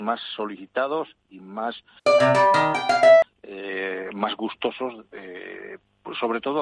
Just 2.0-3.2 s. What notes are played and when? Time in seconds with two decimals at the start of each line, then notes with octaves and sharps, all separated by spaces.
2.06 D5
2.20 C3
2.35 G3
2.54 D#3
2.74 G5
2.89 F5
3.03 E5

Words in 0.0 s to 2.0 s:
más solicitados y más,